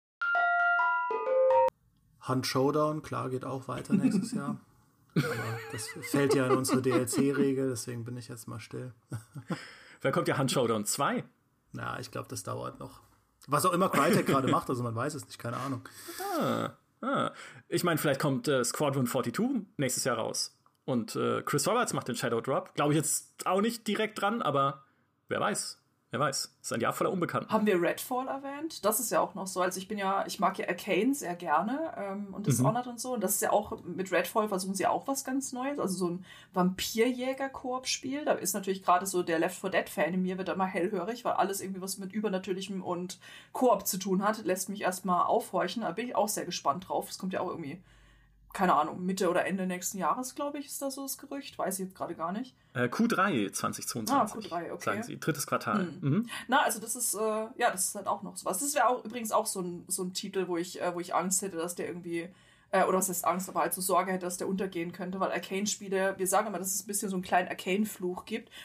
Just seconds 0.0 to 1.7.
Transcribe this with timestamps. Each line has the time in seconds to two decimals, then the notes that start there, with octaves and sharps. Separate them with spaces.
0.21 F6
0.35 F5
0.60 F6
0.79 B5
1.11 A4
1.26 C5
1.50 A#5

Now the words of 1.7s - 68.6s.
Hand Showdown, klar, geht auch weiter nächstes Jahr. Aber das fällt ja in unsere DLC-Regel, deswegen bin ich jetzt mal still. Wer kommt ja Hand Showdown 2? Ja, ich glaube, das dauert noch. Was auch immer Crytek gerade macht, also man weiß es nicht, keine Ahnung. Ah, ah. Ich meine, vielleicht kommt äh, Squadron 42 nächstes Jahr raus. Und äh, Chris Roberts macht den Shadow Drop. Glaube ich jetzt auch nicht direkt dran, aber wer weiß. Wer weiß, ist ein Jahr voller Unbekannten. Haben wir Redfall erwähnt? Das ist ja auch noch so. Also ich bin ja, ich mag ja Arcane sehr gerne ähm, und Dishonored mhm. und so. Und das ist ja auch, mit Redfall versuchen sie auch was ganz Neues. Also so ein Vampirjäger-Koop-Spiel. Da ist natürlich gerade so der Left 4 Dead-Fan in mir wird immer hellhörig, weil alles irgendwie was mit Übernatürlichem und Koop zu tun hat. Lässt mich erstmal aufhorchen. Da bin ich auch sehr gespannt drauf. Es kommt ja auch irgendwie keine Ahnung, Mitte oder Ende nächsten Jahres, glaube ich, ist da so das Gerücht. Weiß ich jetzt gerade gar nicht. Äh, Q3 2022. Ah, Q3, okay. Sagen Sie, drittes Quartal. Mhm. Mhm. Na, also das ist, äh, ja, das ist halt auch noch sowas. Das wäre auch übrigens auch so ein, so ein Titel, wo ich, äh, wo ich Angst hätte, dass der irgendwie, äh, oder was heißt Angst, aber halt so Sorge hätte, dass der untergehen könnte, weil Arcane-Spiele, wir sagen immer, dass es ein bisschen so einen kleinen Arcane-Fluch gibt.